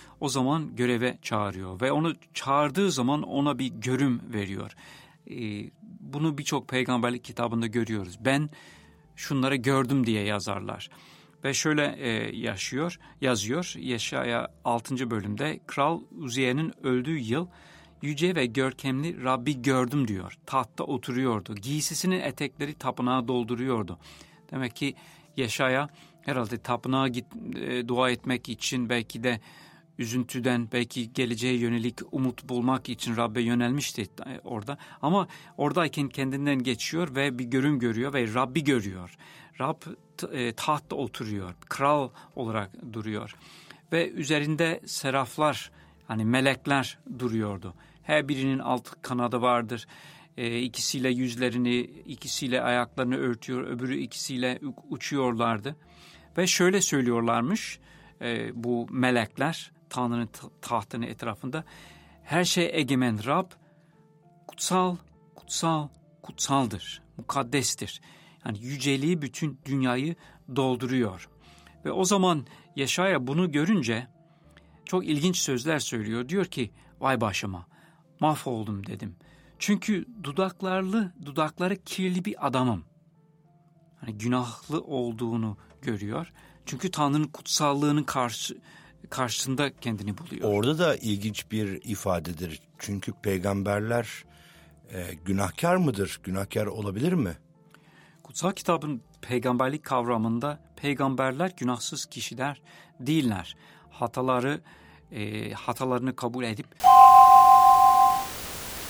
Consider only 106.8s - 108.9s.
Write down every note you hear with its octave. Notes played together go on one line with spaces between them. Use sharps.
F#5 G5 C6